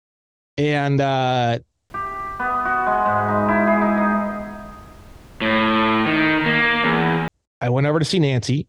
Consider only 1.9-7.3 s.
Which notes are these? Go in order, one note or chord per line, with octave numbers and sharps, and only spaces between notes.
G4
B3
F#4
G#3
G#2
D#4
E4
G#4
D#4
D#5
A2
D#3
A#3
E2